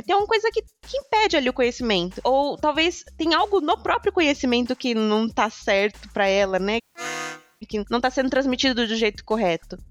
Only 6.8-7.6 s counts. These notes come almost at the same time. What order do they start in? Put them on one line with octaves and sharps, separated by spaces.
F4 B3 D#3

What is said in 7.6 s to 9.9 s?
Que não tá sendo transmitido do jeito correto.